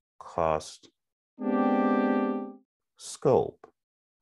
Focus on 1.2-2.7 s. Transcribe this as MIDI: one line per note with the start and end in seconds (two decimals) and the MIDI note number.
1.41 2.55 56
1.41 2.55 59
1.41 2.55 60
1.41 2.55 62
1.41 2.55 67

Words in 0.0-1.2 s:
cost,